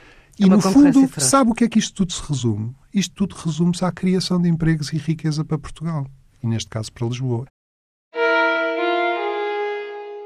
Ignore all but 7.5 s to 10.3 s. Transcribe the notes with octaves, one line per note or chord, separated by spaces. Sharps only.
E4 A#4
F4
G#4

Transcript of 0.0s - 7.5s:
É e, no fundo, sabe o que é que isto tudo se resume? Isto tudo resume-se à criação de empregos e riqueza para Portugal. E neste caso para Lisboa.